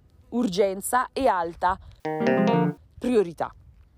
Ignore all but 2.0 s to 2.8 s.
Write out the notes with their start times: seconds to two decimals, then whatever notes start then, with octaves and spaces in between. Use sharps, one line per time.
2.05 D#3
2.20 G3 A#3
2.27 C3
2.37 F3 G#3
2.47 A#3
2.53 D3 F3